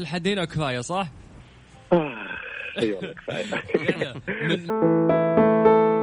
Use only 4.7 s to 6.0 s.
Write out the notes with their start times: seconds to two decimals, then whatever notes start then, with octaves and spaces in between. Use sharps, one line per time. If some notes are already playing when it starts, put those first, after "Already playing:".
Already playing: A3 A4
4.82 E3
5.09 E4
5.37 A3
5.65 A4